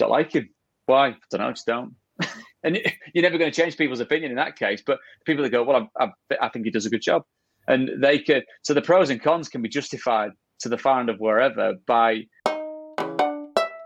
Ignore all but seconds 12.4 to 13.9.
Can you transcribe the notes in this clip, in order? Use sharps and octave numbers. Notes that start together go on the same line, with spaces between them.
D#4
C#3 E3
D4 F#5
E5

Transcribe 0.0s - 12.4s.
don't like him. Why? I don't know. I just don't. and you're never going to change people's opinion in that case. But people that go, well, I, I, I, think he does a good job, and they could. So the pros and cons can be justified to the far end of wherever by